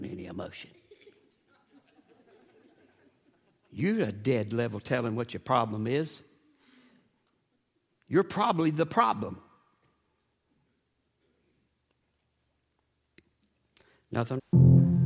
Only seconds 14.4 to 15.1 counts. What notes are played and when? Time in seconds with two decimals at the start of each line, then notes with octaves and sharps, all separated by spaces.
14.53 F2 C3 F3